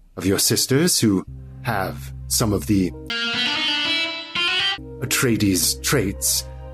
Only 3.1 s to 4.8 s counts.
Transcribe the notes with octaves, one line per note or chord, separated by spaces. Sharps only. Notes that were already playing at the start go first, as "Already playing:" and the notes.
Already playing: A#3
B3
D4
D#4
D4
E4
F4
F#4
G4